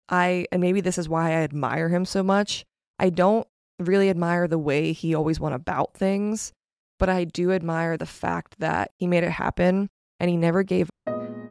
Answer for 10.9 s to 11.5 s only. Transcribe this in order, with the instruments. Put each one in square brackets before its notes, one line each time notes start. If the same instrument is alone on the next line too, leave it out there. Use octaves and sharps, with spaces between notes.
[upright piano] A#2 G#3 B3 D#5